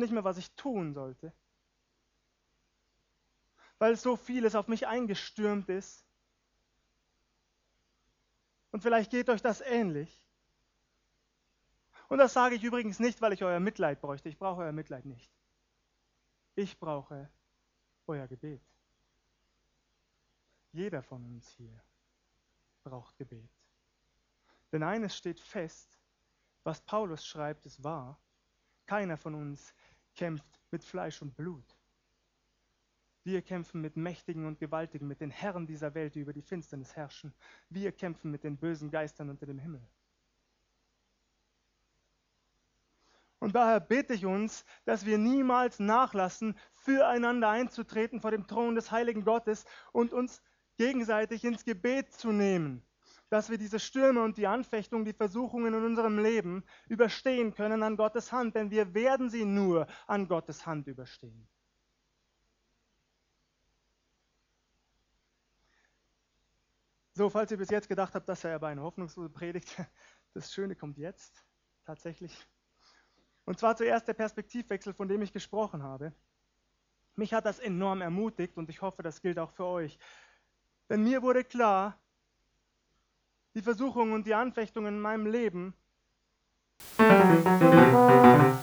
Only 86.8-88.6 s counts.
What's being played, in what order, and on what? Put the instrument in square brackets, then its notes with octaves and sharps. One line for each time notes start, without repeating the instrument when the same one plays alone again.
[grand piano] A3
G3
F#3
E3
F#3
[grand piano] E3 [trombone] C4
[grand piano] E3
B2
C3
[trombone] B3
[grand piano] C3
B2
D3
C3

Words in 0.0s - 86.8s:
nicht mehr, was ich tun sollte. Weil so vieles auf mich eingestürmt ist. Und vielleicht geht euch das ähnlich. Und das sage ich übrigens nicht, weil ich euer Mitleid bräuchte. Ich brauche euer Mitleid nicht. Ich brauche euer Gebet. Jeder von uns hier braucht Gebet. Denn eines steht fest, was Paulus schreibt, ist wahr. Keiner von uns kämpft mit Fleisch und Blut. Wir kämpfen mit Mächtigen und Gewaltigen, mit den Herren dieser Welt, die über die Finsternis herrschen. Wir kämpfen mit den bösen Geistern unter dem Himmel. Und daher bitte ich uns, dass wir niemals nachlassen, füreinander einzutreten vor dem Thron des heiligen Gottes und uns gegenseitig ins Gebet zu nehmen, dass wir diese Stürme und die Anfechtungen, die Versuchungen in unserem Leben überstehen können an Gottes Hand, denn wir werden sie nur an Gottes Hand überstehen. So, falls ihr bis jetzt gedacht habt, das sei aber eine hoffnungslose Predigt, das Schöne kommt jetzt tatsächlich. Und zwar zuerst der Perspektivwechsel, von dem ich gesprochen habe. Mich hat das enorm ermutigt und ich hoffe, das gilt auch für euch. Denn mir wurde klar, die Versuchungen und die Anfechtungen in meinem Leben,